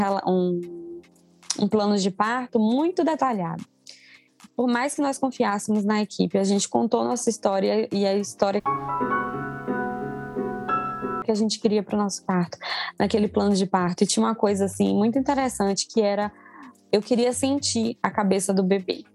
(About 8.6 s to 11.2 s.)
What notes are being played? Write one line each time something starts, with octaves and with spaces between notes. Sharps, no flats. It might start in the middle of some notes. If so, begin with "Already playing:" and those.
C#3 G#5 C#6
B5 E6
G#3 B3 F#4
C#6 F#6
C#3
G#3 B3 F#4
C#3
G#3 B3 F#4
C#3 E6 G#6
G#3 B3 F#4